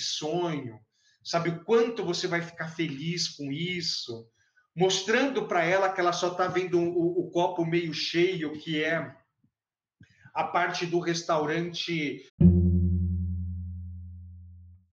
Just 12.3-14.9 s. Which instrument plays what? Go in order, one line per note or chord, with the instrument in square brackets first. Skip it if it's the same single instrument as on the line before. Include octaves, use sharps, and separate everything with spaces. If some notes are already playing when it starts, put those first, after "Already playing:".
[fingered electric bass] F2 F3 F#3